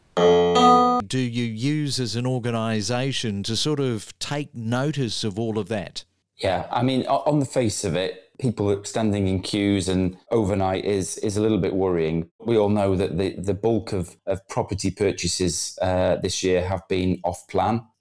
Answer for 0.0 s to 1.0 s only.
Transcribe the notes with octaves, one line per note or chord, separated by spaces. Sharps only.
F2
B3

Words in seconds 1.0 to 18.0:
do you use as an organisation to sort of take notice of all of that? Yeah, I mean, on the face of it, people standing in queues and overnight is is a little bit worrying. We all know that the, the bulk of, of property purchases uh, this year have been off plan.